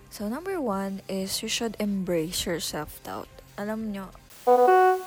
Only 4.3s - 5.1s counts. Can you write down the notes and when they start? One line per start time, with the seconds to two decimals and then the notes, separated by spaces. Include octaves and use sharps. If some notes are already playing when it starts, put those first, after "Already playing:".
4.47 B3
4.57 B3
4.68 F#4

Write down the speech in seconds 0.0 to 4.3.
So, number one is you should embrace your self-doubt. Alam nyo,